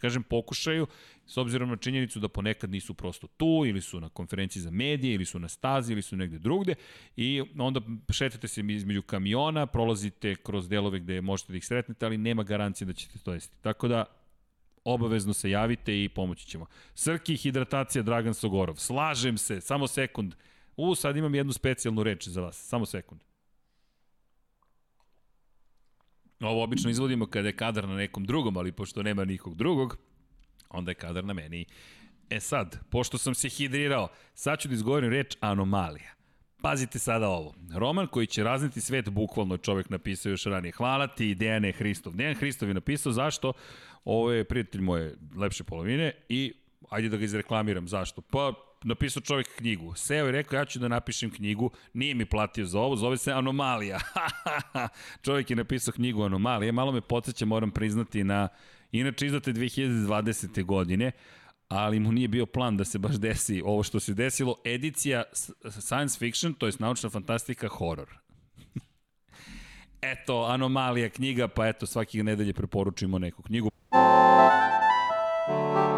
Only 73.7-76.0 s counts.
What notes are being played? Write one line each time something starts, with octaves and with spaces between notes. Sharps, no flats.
A2 F#3 C4 A5
E5
F#5
G5
A5
A5
B5
E5
D3 F#3 A3
G4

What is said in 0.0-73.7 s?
Kažem pokušaju, s obzirom na činjenicu da ponekad nisu prosto tu, ili su na konferenciji za medije, ili su na stazi, ili su negde drugde, i onda šetate se između kamiona, prolazite kroz delove gde možete da ih sretnete, ali nema garancije da ćete to jesti. Tako da, obavezno se javite i pomoći ćemo. Srki, hidratacija, Dragan Sogorov. Slažem se, samo sekund. U, sad imam jednu specijalnu reč za vas. Samo sekund. Ovo obično izvodimo kada je kadar na nekom drugom, ali pošto nema nikog drugog, onda je kadar na meni. E sad, pošto sam se hidrirao, sad ću da izgovorim reč anomalija. Pazite sada ovo. Roman koji će razniti svet, bukvalno čovek napisao još ranije. Hvala ti, Dejane Hristov. Dejan Hristov je napisao zašto. Ovo je prijatelj moje lepše polovine i ajde da ga izreklamiram. Zašto? Pa napisao čovjek knjigu. Seo i rekao ja ću da napišem knjigu, nije mi platio za ovo, zove se Anomalija. čovjek je napisao knjigu Anomalija, malo me podsjeća, moram priznati na, inače izdate 2020. godine, ali mu nije bio plan da se baš desi ovo što se desilo, edicija science fiction, to je naučna fantastika, horror. eto, Anomalija knjiga, pa eto, svakih nedelje preporučimo neku knjigu.